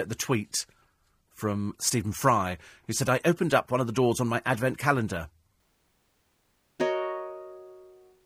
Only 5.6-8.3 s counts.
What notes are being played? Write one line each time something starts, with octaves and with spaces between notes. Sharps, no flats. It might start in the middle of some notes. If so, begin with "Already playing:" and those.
F#4 A#4 C#5 D#5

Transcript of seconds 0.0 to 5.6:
the tweet from Stephen Fry, who said, I opened up one of the doors on my advent calendar,